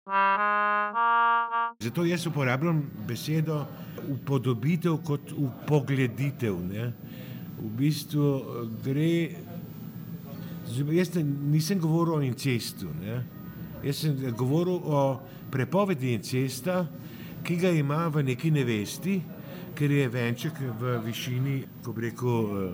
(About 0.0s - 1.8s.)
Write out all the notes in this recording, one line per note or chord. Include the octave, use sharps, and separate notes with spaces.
G3
G#3
A#3
A#3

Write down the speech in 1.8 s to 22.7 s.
Zato jaz uporabljam besedo upodobitev kot upogleditev. Ne? V bistvu gre, jaz nisem govoril o incestu, ne? jaz sem govoril o prepovedi incesta, ki ga ima v neki nevesti, ker je venček v višini, ko bi rekel,